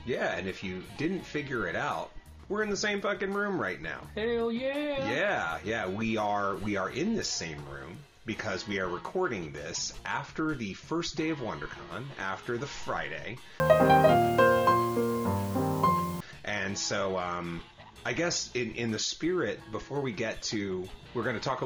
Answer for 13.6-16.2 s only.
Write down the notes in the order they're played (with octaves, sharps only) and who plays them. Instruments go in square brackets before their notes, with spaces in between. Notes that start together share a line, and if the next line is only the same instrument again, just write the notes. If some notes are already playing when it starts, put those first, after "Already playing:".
Already playing: [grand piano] D#2 C5
D#5
D#3 G3 C4
G5
D#5
A#2 F5
A#3 C5
A#2 C6
A#3
G2
D#3 G3 C4
F2 C6